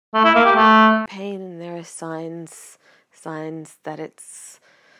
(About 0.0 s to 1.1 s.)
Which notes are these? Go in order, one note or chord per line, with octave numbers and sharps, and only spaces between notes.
A3
E4
A#3
G4
A3